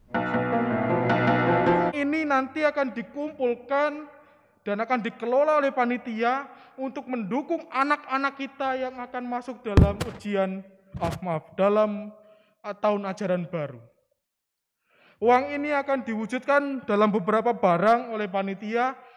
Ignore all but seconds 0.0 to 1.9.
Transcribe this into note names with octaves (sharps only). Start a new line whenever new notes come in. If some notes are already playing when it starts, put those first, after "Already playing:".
B1 B2
B1
A#3
A2
F3
B1
B1
F3
F3